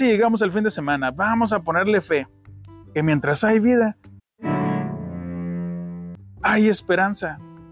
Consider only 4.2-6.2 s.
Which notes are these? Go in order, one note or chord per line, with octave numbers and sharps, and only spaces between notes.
A#2 D3 F#3 G#3 A3 E4
F2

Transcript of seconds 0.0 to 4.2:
llegamos al fin de semana, vamos a ponerle fe que mientras hay vida,